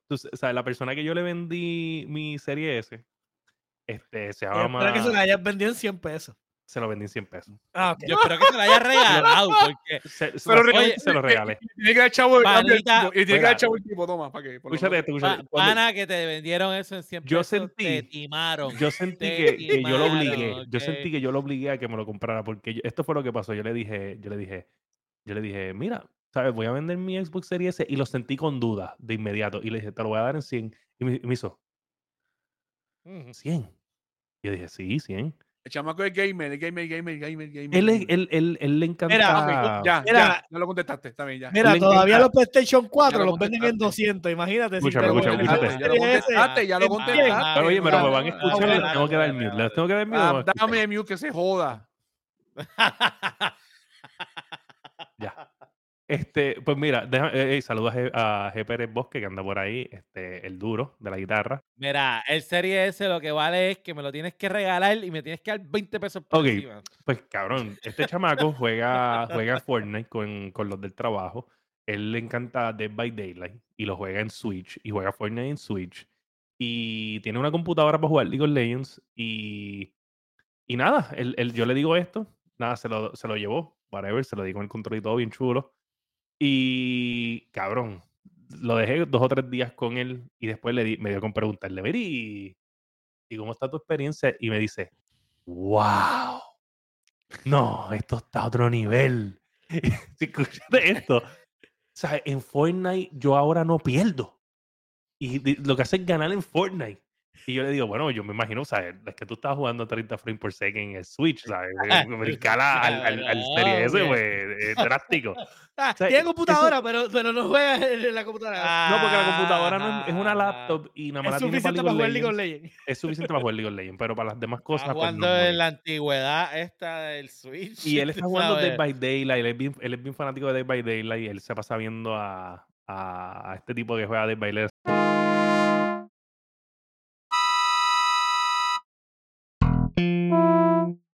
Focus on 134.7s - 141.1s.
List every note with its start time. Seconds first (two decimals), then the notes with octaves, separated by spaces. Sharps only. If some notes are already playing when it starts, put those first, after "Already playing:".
134.88 D#3 G#3 F4 G#4
137.32 B5 D#6 E6
139.61 E1
139.97 F3
140.32 E4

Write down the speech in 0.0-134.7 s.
Tú o sea, la persona que yo le vendí mi Serie S, este, se Yo llama. espero que se la hayas vendido en 100 pesos. se lo vendí en 100 pesos. Ah. Yo espero que se lo haya regalado, porque Se, se- Pero básicamente oye, se lo regalé. Y tiene que dar chavo el tipo, y tiene que mira. dar chavo el tipo, toma, para que. Escúchate esto, escúchate. pana que te vendieron eso en 100 Yo pesos, sentí- te timaron. Yo sentí Te que, que yo lo obligué. Yo sentí que yo lo obligué a que me lo comprara porque yo- esto fue lo que pasó. Yo le dije, yo le dije, yo le dije, mira, sabes, voy a vender mi Xbox Series S y lo sentí con duda de inmediato y le dije, te lo voy a dar en 100 y me, y me hizo Ujú. 100. Y yo dije, sí, 100. El chamaco es gamer, es gamer, gamer, gamer, gamer. Él, es- gamer. él, él, él le encanta. Ah, ok, ya, Mira. ya, ya lo contestaste, está bien, ya. Mira, le todavía encanta- los PlayStation 4 Ya lo los venden en contestaste. 200. Imagínate. Escúchame, lo escúchame, escúchame. Ya lo contestaste, ya lo contestaste. 100. Ah, Pero oye, pero me van a escuchar, ah, les tengo que dar mute. Les tengo que dar mute. Ah, dame mute que se joda. Ya. Este, pues mira, deja, eh, eh, saludos a G. Pérez Bosque que anda por ahí, este, el duro de la guitarra. Mira, el Serie S lo que vale es que me lo tienes que regalar y me tienes que dar 20 pesos por encima. Pues cabrón, este chamaco juega, juega Fortnite con, con los del trabajo. Él le encanta Dead by Daylight y lo juega en Switch y juega Fortnite en Switch. Y tiene una computadora para jugar League of Legends. Y, y nada, él, él- yo le digo esto, nada, se lo, se lo llevó, whatever, se lo di con el control y todo bien chulo. Y cabrón, lo dejé dos o tres días con él y después le di, me dio con preguntarle, Mary, ¿y cómo está tu experiencia? Y me dice, wow. No, esto está a otro nivel. Si esto, o sea, en Fortnite yo ahora no pierdo. Y lo que hace es ganar en Fortnite. Y yo le digo, bueno, yo me imagino, ¿sabes? Es que tú estás jugando 30 frames por second en el Switch, ¿sabes? Brincar al, al, al Serie S, pues, es drástico. Ah, sea, tiene computadora, pero, pero no juega en la computadora. No, porque la computadora no es, es una Ah. laptop y nada más es la suficiente para jugar League of Legends. Es suficiente para jugar League of Legends, pero para las demás cosas. Está pues, no en la antigüedad esta del Switch. Y él está jugando Dead by Daylight. Él es bien, él es bien fanático de Dead by Daylight. Y él se pasa viendo a, a, a este tipo que juega by Daylight.